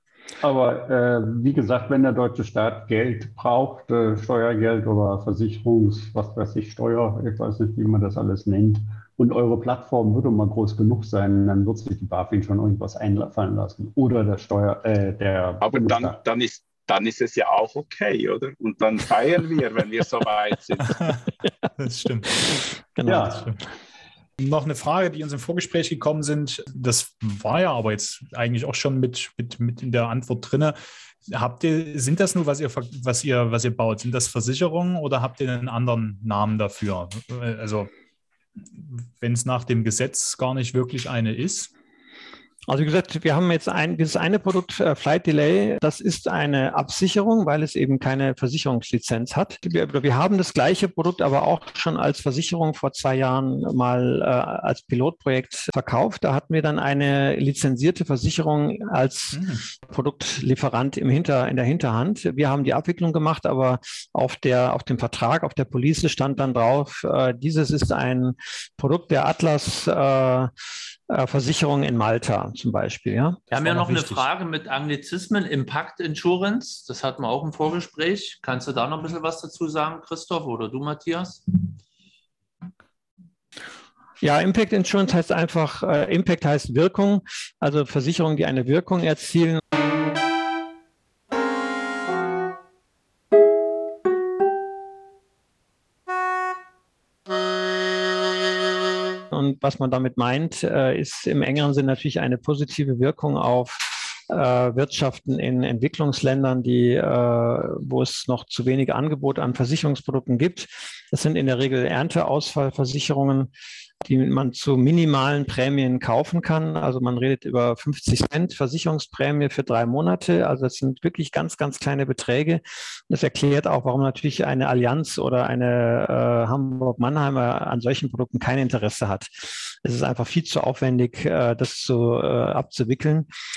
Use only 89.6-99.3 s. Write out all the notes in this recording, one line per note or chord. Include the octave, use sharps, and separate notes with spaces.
D3 D#3 D4 D#4
E4 G5
G#3 C4 C#4 A#4 F5
F3 F#4
E4 G#4 E5
F#4
G4
F#4
F#3 D#5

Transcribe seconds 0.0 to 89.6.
Aber äh, wie gesagt, wenn der deutsche Staat Geld braucht, äh, Steuergeld oder Versicherungs, was weiß ich, Steuer, ich weiß nicht, wie man das alles nennt, und eure Plattform würde mal groß genug sein, dann wird sich die BaFin schon irgendwas einfallen lassen. Oder der Steuer, äh, der. Aber dann, dann ist dann ist es ja auch okay, oder? Und dann feiern wir, wenn wir so weit sind. das stimmt. Genau, ja. das stimmt. Noch eine Frage, die uns im Vorgespräch gekommen sind. Das war ja aber jetzt eigentlich auch schon mit, mit, mit in der Antwort drin. Habt ihr, sind das nur, was ihr, was ihr, was ihr baut? Sind das Versicherungen oder habt ihr einen anderen Namen dafür? Also, wenn es nach dem Gesetz gar nicht wirklich eine ist? Also wie gesagt, wir haben jetzt ein, dieses eine Produkt, äh, Flight Delay, das ist eine Absicherung, weil es eben keine Versicherungslizenz hat. Wir, wir haben das gleiche Produkt aber auch schon als Versicherung vor zwei Jahren mal äh, als Pilotprojekt verkauft. Da hatten wir dann eine lizenzierte Versicherung als mhm. Produktlieferant im Hinter, in der Hinterhand. Wir haben die Abwicklung gemacht, aber auf der, auf dem Vertrag, auf der Police stand dann drauf, äh, dieses ist ein Produkt der Atlas, äh, äh, Versicherung in Malta zum Beispiel. Ja? Wir haben ja noch, noch eine Frage mit Anglizismen, Impact Insurance, das hatten wir auch im Vorgespräch. Kannst du da noch ein bisschen was dazu sagen, Christoph oder du, Matthias? Ja, Impact Insurance heißt einfach, äh, Impact heißt Wirkung, also Versicherungen, die eine Wirkung erzielen.